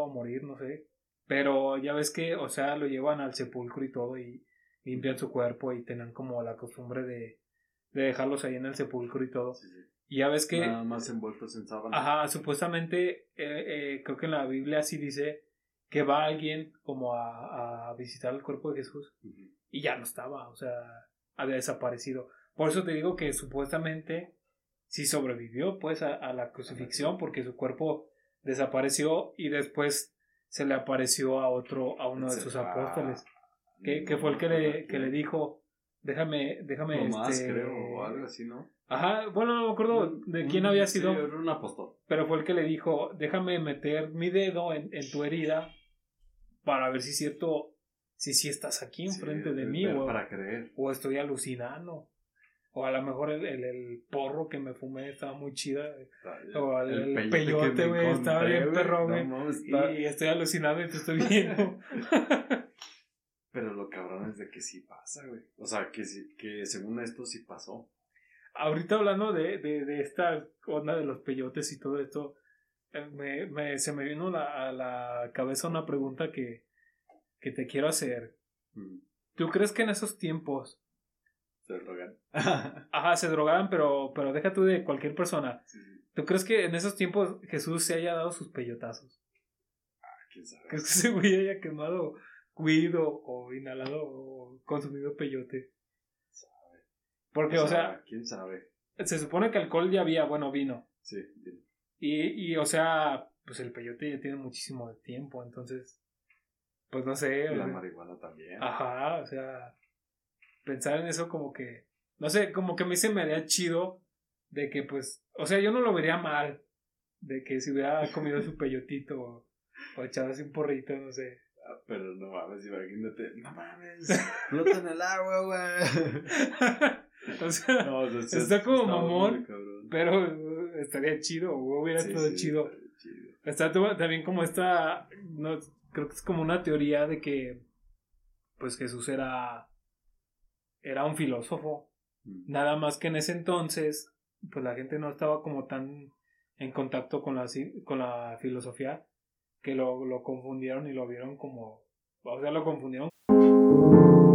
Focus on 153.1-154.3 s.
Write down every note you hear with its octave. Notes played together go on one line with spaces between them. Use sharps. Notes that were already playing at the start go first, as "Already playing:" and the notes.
G#3 C4
D3
D#3
D3 F3